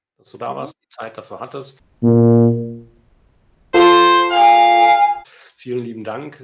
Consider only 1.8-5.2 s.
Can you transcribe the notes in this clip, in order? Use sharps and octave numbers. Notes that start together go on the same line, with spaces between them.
A#2
F4 A4 C5
F5 G#5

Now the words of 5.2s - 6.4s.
Vielen lieben Dank.